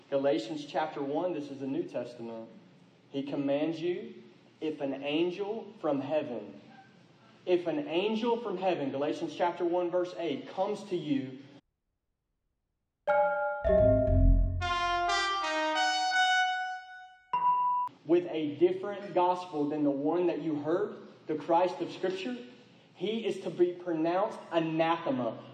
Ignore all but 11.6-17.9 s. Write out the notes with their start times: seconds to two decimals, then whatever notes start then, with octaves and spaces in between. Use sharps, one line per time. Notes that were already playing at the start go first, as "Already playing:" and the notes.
13.07 D5 G#5 F6
13.64 F3 F#3 G4 D#5 E5
13.78 G#1
14.07 F1
14.61 F4
15.08 G4
15.42 D#4
15.75 F#5
16.13 F#5
17.33 B5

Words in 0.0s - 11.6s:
Galatians chapter 1, this is the New Testament. He commands you if an angel from heaven, if an angel from heaven, Galatians chapter 1, verse 8, comes to you